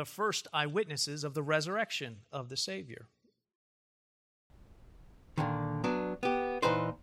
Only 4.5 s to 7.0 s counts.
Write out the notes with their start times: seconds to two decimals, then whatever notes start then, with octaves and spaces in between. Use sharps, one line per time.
5.38 A#2 D3 D#3
5.84 F#3 B3 D4
6.23 B3 G4
6.62 A#2 E3 D#4 B4 C5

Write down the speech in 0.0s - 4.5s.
first eyewitnesses of the resurrection of the Savior.